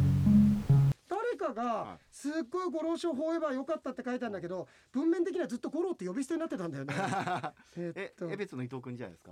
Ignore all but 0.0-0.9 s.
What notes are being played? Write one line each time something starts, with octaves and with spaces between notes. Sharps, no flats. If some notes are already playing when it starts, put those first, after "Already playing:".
Already playing: F#2 C#3
G#3
C#3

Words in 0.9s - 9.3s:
誰かはがい。すっごい五郎賞フォーエバー良かったって書いたんだけど文面的にはずっと五郎って呼び捨てになってたんだよね。ええっと。エベツの伊藤君じゃないですか？